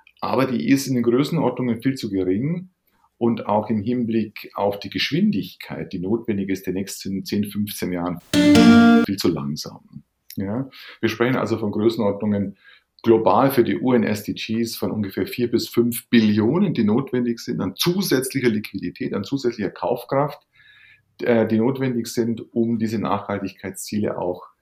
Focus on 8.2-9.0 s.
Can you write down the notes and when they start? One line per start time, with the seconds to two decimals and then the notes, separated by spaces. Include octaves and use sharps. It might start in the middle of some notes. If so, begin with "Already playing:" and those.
8.33 D4
8.55 A#3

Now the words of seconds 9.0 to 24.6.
viel zu langsam. Ja? Wir sprechen also von Größenordnungen global für die UN-SDGs von ungefähr 4 bis 5 Billionen, die notwendig sind an zusätzlicher Liquidität, an zusätzlicher Kaufkraft, äh, die notwendig sind, um diese Nachhaltigkeitsziele auch